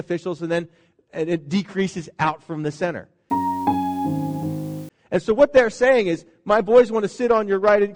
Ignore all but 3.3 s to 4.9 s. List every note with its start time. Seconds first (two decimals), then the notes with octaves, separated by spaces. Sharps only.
3.31 F#2 A#5
3.67 F#2 G#5
4.05 G#1
4.42 G#1